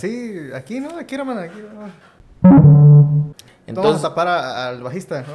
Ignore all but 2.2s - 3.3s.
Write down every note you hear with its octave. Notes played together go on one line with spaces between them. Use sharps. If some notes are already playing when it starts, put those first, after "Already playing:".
F#3
C#4
D#3
D3